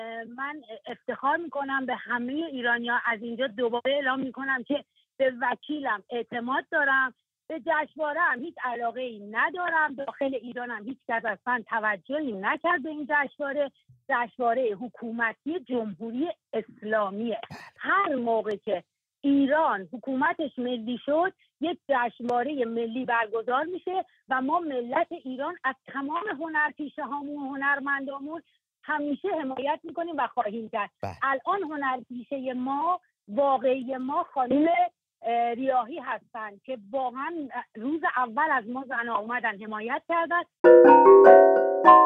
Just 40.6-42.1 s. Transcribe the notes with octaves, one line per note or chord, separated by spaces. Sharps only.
F4 B4 C5 D#5
C#4 D#4 C5 A#5
G4
C5 C#5 E5 F#5
C5
E4 D#5 F#5 C6